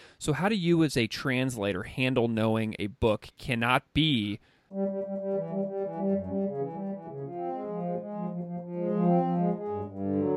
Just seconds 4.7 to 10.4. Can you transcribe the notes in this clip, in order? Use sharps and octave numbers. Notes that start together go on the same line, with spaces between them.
G3
G3
G3
G3
E3
G3
G3
E3
G3
F#2
G3
C#3
E3
G3
E3
C#3
F3
C4
G#3
F3
G#3
G#3
F3
F3
F3
F3
G#3
F3
C4
F3
G#3
G#3
G2
G2
D3
F#3